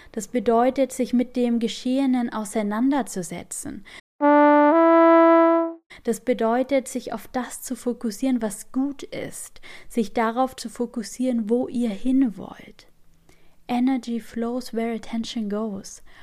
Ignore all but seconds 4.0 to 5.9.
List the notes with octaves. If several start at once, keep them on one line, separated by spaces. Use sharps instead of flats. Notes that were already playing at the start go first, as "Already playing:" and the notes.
D4
E4